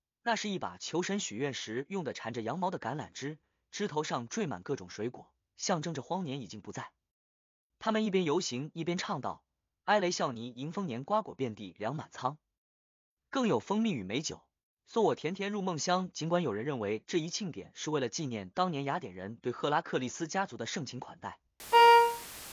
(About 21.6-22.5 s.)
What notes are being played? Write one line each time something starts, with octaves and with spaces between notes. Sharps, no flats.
A#4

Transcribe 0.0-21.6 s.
那是一把求神许愿时用的缠着羊毛的橄榄枝，枝头上缀满各种水果，象征着荒年已经不在。他们一边游行一边唱道：“埃雷笑尼迎丰年，瓜果遍地，粮满仓。”更有蜂蜜与美酒，送我甜甜入梦乡。尽管有人认为这一庆典是为了纪念当年雅典人对赫拉克利斯家族的盛情款待，